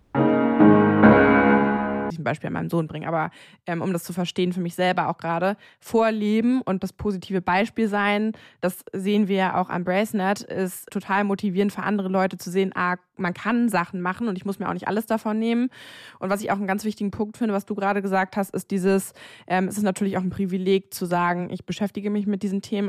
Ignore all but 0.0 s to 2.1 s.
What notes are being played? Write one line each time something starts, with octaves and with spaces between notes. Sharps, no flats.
C#3 A#3 D#4
G#2 D#3 G#3 D#4
C#2 C#3 G#3
G#3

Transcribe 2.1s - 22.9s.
ich ein Beispiel an meinem Sohn bringe, aber ähm, um das zu verstehen für mich selber auch gerade, Vorleben und das positive Beispiel sein, das sehen wir ja auch am Bracenet, ist total motivierend für andere Leute zu sehen, ah, man kann Sachen machen und ich muss mir auch nicht alles davon nehmen. Und was ich auch einen ganz wichtigen Punkt finde, was du gerade gesagt hast, ist dieses, ähm, es ist natürlich auch ein Privileg zu sagen, ich beschäftige mich mit diesen Themen,